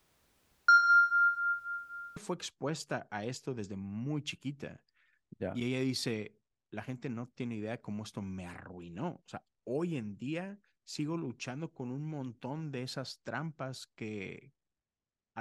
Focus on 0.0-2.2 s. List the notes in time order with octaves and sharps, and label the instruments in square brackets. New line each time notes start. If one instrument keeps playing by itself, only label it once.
[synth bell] F6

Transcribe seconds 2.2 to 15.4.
fue expuesta a esto desde muy chiquita. Y ella dice, la gente no tiene idea de cómo esto me arruinó. O sea, hoy en día sigo luchando con un montón de esas trampas que a